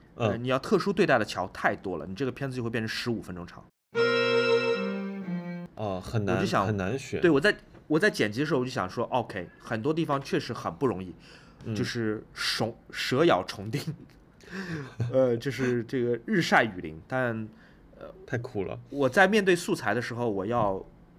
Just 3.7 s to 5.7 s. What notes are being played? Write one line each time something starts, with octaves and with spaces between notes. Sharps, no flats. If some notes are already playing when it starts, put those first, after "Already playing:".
B2 A#4 C5 E6
G3
F3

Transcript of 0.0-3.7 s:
呃，嗯你要特殊对待的桥太多了，你这个片子就会变成十五分钟长。